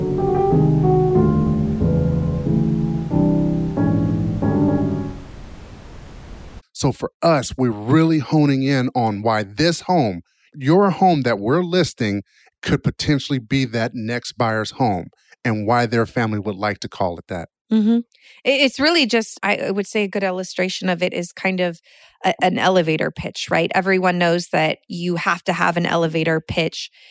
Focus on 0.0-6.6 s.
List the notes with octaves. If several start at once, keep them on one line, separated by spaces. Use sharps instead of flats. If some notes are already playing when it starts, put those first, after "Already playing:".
Already playing: F#1 F#2 D3 F#3
G4
F#4
G4
C2 C3 D#3 G#3 G#4
F#4
F#4
F1 D#2 D3 G3 F4
F#1 E2 C#3 F3 G#3
D2 C#3 E3
C2 C3 E3 G3 D4
A#1 G#2 E3 C#4
G#1 F#2 D3 G3 C#4
D4
C#4